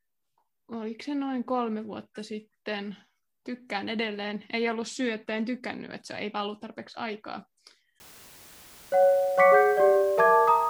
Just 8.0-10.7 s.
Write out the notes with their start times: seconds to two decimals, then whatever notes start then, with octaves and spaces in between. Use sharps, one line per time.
8.92 C#5 F#5
9.37 C#5 F#5 C#6 D6 B6 C#7
9.52 G#4 F#5 G6
9.77 G4 D5
10.18 A#4 E5 A5 D6 G#6
10.47 A#5 D#6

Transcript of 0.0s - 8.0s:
oliko se noin kolme vuotta sitten, tykkään edelleen. Ei ollut syy, että en tykännyt, että se ei vaan ollut tarpeeksi aikaa.